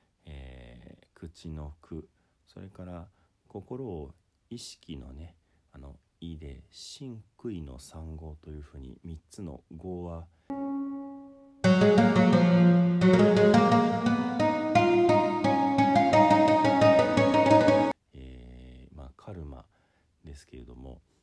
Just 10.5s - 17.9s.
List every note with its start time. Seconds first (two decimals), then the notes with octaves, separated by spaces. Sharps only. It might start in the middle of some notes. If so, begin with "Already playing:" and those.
Already playing: C#4
11.64 F#3
11.81 G#3
11.98 A#3
12.16 F#3
12.33 F3
13.01 F#3
13.13 A#3
13.19 G#3
13.37 G#3
13.54 A#3
13.72 A#3
14.06 B3
14.40 D#4
14.75 F4
15.09 D#4
15.44 C#4
15.78 C#4
15.95 F4
16.13 D#4
16.30 D#4
16.48 D#4
16.65 C#4
16.81 D#4
16.99 B3
17.17 C#4
17.34 D#4
17.46 C#4
17.51 D#4
17.60 B3
17.68 C#4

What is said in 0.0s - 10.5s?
えー、口の句それから心を意識のね あの「意で「真悔の三号」というふうに3つの「号は」